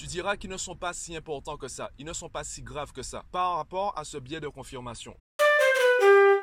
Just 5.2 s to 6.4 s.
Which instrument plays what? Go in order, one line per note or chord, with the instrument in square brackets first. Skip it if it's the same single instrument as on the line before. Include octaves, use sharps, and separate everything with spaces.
[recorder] D5
C5
C5
B4
G4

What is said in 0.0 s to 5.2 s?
Tu diras qu'ils ne sont pas si importants que ça. Ils ne sont pas si graves que ça. Par rapport à ce biais de confirmation.